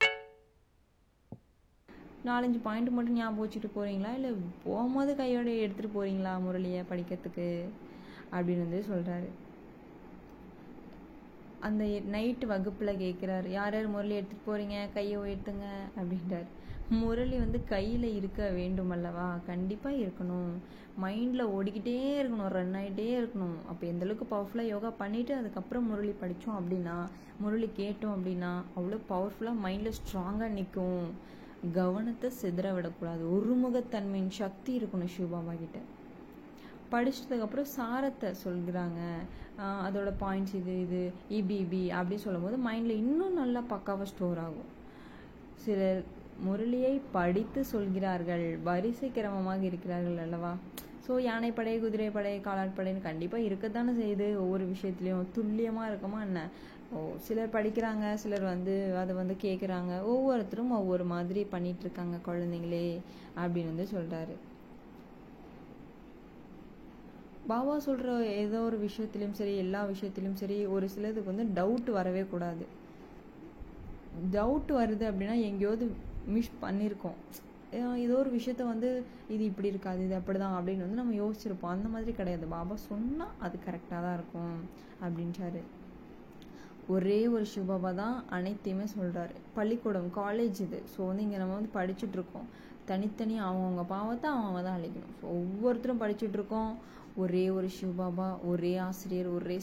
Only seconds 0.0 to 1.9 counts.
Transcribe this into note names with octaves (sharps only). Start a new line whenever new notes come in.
A4 C#5 F#5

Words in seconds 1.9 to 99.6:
நாலஞ்சு பாயிண்ட் மட்டும் ஞாபகம் வச்சுட்டு போகிறீங்களா இல்லை போகும்போது கையோட எடுத்துகிட்டு போகிறீங்களா முரளியை படிக்கிறதுக்கு? அப்படின்னு வந்து சொல்கிறாரு அந்த நைட்டு வகுப்பில் கேட்குறாரு யார் யார் முரளி எடுத்துகிட்டு போகிறீங்க கையை உயர்த்துங்க அப்படின்றார். முரளி வந்து கையில் இருக்க வேண்டும் அல்லவா? கண்டிப்பாக இருக்கணும். மைண்டில் ஓடிக்கிட்டே இருக்கணும். ரன் ஆகிட்டே இருக்கணும். அப்போ எந்தளவுக்கு பவர்ஃபுல்லாக யோகா பண்ணிவிட்டு அதுக்கப்புறம் முரளி படித்தோம் அப்படின்னா முரளி கேட்டோம் அப்படின்னா அவ்வளோ பவர்ஃபுல்லாக மைண்டில் ஸ்ட்ராங்காக நிற்கும் கவனத்தை சிதற விடக்கூடாது ஒருமுகத்தன்மையின் சக்தி இருக்கணும் சிவபாபா கிட்ட. படிச்சதுக்கப்புறம் சாரத்தை சொல்கிறாங்க அதோட பாயிண்ட்ஸ் இது இது இபிபி அப்படின்னு சொல்லும்போது மைண்டில் இன்னும் நல்லா பக்காவாக ஸ்டோர் ஆகும். சிலர் முரளியை படித்து சொல்கிறார்கள். வரிசை கிரமமாக இருக்கிறார்கள் அல்லவா? ஸோ யானைப்படை குதிரைப்படை காலாட்படைன்னு கண்டிப்பாக இருக்கத்தானே செய்யுது. ஒவ்வொரு விஷயத்துலையும் துல்லியமாக இருக்குமா என்ன? ஓ சிலர் படிக்கிறாங்க சிலர் வந்து அதை வந்து கேட்குறாங்க ஒவ்வொருத்தரும் ஒவ்வொரு மாதிரி பண்ணிட்டு இருக்காங்க குழந்தைங்களே அப்படின்னு வந்து சொல்கிறாரு பாபா சொல்கிற ஏதோ ஒரு விஷயத்துலையும் சரி எல்லா விஷயத்துலையும் சரி ஒரு சிலதுக்கு வந்து டவுட் வரவே கூடாது. டவுட் வருது அப்படின்னா எங்கேயாவது மிஸ் பண்ணியிருக்கோம் ஏதோ ஒரு விஷயத்த வந்து இது இப்படி இருக்காது இது அப்படி தான் அப்படின்னு வந்து நம்ம யோசிச்சிருப்போம். அந்த மாதிரி கிடையாது. பாபா சொன்னால் அது கரெக்டாக தான் இருக்கும் அப்படின்றாரு. ஒரே ஒரு சிவபாபா தான் அனைத்தையுமே சொல்கிறாரு பள்ளிக்கூடம் காலேஜ் இது. ஸோ வந்து இங்கே நம்ம வந்து படிச்சுட்ருக்கோம். தனித்தனி அவங்கவுங்க பாவத்தை அவங்க தான் அழிக்கணும். ஸோ ஒவ்வொருத்தரும் படிச்சுட்ருக்கோம். ஒரே ஒரு சிவபாபா ஒரே ஆசிரியர் ஒரே